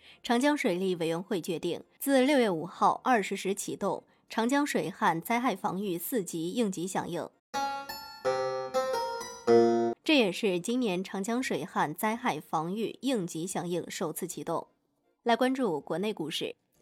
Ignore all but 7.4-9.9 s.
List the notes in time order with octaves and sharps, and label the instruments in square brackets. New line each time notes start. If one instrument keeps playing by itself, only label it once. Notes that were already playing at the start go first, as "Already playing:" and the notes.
[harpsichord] C#4
A5
C3
C4
A#4
B5
A#2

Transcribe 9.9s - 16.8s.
这也是今年长江水旱灾害防御应急响应首次启动。来关注国内股市，